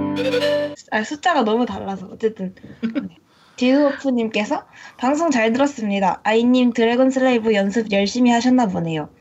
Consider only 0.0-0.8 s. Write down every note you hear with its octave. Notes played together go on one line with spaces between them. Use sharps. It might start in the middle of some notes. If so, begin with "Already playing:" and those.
Already playing: G2 D3 G3 C4
B4
C5
B4
D5